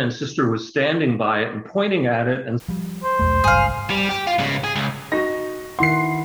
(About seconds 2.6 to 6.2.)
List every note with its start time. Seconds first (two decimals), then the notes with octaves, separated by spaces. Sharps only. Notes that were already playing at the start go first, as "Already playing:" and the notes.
2.68 F3 G3
3.03 C5
3.19 B1 E2 A3
3.44 G#1 C#2 G2 G#4 F5
3.90 G3
4.09 G4
4.27 F4
4.39 G#2 C#3
4.64 G#4
4.76 C#2
5.12 D#4 F#4 A#6
5.79 D#3 E4 F#5 C6 C7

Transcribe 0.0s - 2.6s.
and sister was standing by it and pointing at it and